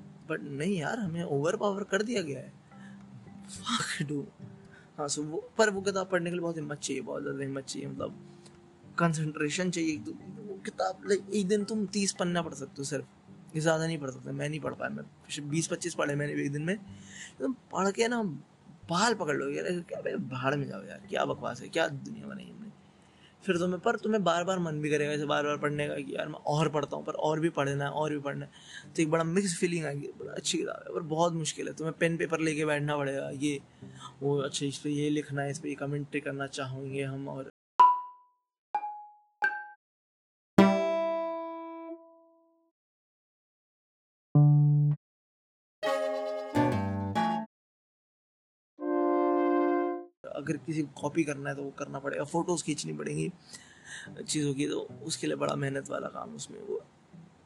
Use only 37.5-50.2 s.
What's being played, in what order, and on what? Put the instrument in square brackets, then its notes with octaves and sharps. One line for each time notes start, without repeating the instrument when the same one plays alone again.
[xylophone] B5
G#5
G#5 G6
[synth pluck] G3 [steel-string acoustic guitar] E4
[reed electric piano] D3
[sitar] C4 G#4 D#5
[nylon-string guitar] D#2 B2 [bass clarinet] D4
[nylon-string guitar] G2 [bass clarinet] A3
[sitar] E3 [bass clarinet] A3 [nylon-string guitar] G#5
[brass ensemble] D4 F4 C5